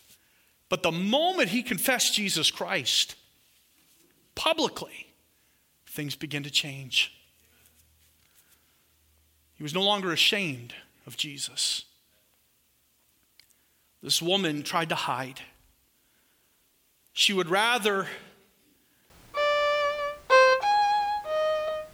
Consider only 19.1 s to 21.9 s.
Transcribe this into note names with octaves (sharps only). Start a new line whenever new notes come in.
D5
C5
G#5
D#5